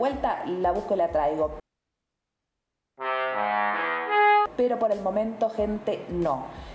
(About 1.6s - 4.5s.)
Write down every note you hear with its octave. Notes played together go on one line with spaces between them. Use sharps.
C3
G#2
E2
G#4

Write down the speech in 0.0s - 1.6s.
vuelta, la busco y la traigo.